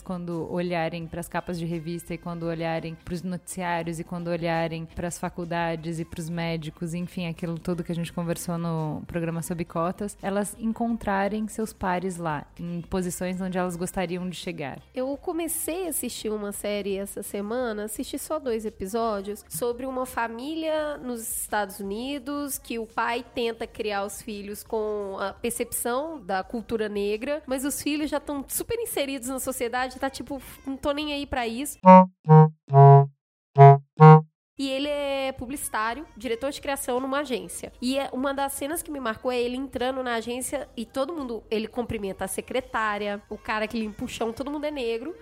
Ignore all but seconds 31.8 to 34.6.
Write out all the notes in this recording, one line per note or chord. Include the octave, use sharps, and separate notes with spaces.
F#3
D#3
C#3
C#3
D#3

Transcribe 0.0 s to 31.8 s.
quando olharem para as capas de revista e quando olharem para os noticiários e quando olharem para as faculdades e para os médicos, enfim, aquilo tudo que a gente conversou no programa sobre cotas, elas encontrarem seus pares lá, em posições onde elas gostariam de chegar. Eu comecei a assistir uma série essa semana, assisti só dois episódios, sobre uma família nos Estados Unidos que o pai tenta criar os filhos com a percepção da cultura negra, mas os filhos já estão super inseridos na sociedade, tá tipo, não tô nem aí pra isso.